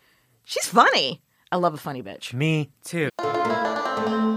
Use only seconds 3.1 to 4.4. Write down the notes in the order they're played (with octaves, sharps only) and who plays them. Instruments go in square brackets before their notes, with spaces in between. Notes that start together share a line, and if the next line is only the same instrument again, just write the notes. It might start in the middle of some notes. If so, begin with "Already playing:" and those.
[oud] D3 [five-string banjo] F4
[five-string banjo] F4
[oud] A#3
[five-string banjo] E4
D4
D4
C4
[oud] A3
[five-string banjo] C4